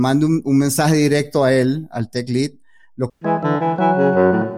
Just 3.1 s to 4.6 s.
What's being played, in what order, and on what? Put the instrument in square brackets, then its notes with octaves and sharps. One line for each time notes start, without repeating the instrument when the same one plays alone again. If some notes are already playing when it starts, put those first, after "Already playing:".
[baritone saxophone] E3 [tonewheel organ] G#3
[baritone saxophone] D3 [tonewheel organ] E3
[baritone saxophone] E3
[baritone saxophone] E3 [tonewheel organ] F#3
[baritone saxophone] C#3
F#2
A2